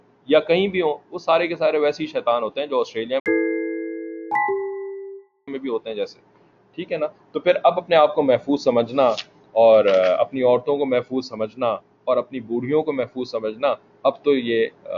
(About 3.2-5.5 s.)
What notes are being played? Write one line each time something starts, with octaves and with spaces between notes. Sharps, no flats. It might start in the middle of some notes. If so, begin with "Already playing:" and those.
E4 A4 B4 G#6 C7
G#5 A5 C6 B6
G4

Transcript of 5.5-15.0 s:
میں بھی ہوتے ہیں جیسے۔ ٹھیک ہے نا؟ تو پھر اب اپنے آپ کو محفوظ سمجھنا اور اپنی عورتوں کو محفوظ سمجھنا اور اپنی بوڑھیوں کو محفوظ سمجھنا، اب تو یہ